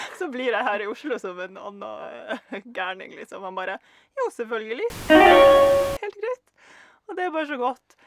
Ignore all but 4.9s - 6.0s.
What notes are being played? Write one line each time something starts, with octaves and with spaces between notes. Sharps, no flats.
D#4
F#4
G4
F4
C#5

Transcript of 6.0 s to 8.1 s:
Helt greit. Og det er bare så godt.